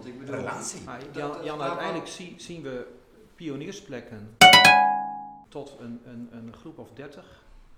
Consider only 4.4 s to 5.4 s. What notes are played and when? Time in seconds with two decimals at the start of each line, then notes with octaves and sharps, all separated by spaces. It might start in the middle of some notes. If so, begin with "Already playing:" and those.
4.41 F#5
4.53 B5
4.65 G#5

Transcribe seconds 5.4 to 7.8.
tot een, een, een groep of dertig